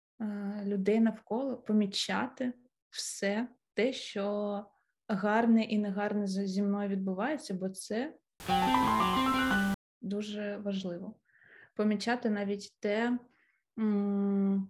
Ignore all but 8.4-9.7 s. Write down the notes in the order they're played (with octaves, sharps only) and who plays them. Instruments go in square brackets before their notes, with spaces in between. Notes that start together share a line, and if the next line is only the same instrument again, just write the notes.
[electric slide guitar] F#3 [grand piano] G5
[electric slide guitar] C4 [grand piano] A5
[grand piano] B5
[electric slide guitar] A2 [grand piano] C6
[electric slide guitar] F#3 [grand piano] D6
[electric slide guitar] C4 [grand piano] C6
[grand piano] E6
[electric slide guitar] C4 [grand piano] F#6
[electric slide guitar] G3 [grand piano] F#6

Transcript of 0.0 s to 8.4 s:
е, людей навколо, помічати все те, що гарне і негарне зі мною відбувається, бо це